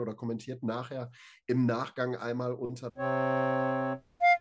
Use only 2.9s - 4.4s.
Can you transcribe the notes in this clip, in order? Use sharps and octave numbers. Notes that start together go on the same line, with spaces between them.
C3 C4 C#5
F5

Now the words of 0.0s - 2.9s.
oder kommentiert nachher im Nachgang einmal unter